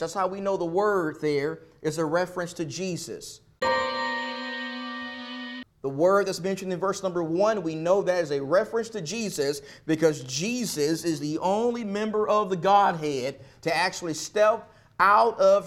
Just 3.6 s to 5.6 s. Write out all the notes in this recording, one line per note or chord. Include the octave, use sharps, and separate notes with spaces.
B3 C5 D5 A#5 C6 A#6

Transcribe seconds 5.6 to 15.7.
The word that's mentioned in verse number one, we know that is a reference to Jesus because Jesus is the only member of the Godhead to actually step out of